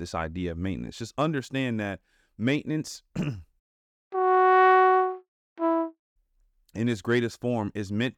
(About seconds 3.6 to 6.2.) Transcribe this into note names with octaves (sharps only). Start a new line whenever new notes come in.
F#4
E4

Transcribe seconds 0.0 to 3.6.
this idea of maintenance just understand that maintenance